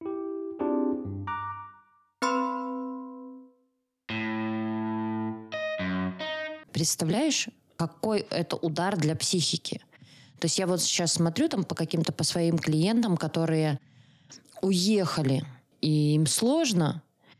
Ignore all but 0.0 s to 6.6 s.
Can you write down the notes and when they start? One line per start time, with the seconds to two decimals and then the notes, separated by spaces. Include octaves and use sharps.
0.01 E4 G4
0.59 C4 D4 E4 F4 G4 G#4
1.05 G2
1.27 A#5 D6 F#6
2.22 C4 B4 B5 C6 E6
4.10 A2
5.54 D#5
5.79 F#2
6.20 D#4